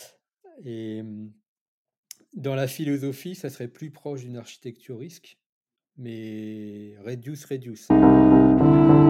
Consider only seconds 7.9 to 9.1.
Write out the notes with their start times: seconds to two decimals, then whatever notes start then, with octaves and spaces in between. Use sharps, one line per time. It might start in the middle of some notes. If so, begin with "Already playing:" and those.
Already playing: C2 G#3 D#4
8.02 C2
8.31 C2
8.60 D3 E4
8.89 D3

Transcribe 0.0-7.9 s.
Et hum, dans la philosophie, ça serait plus proche d'une architecture risque, mais reduce, reduce.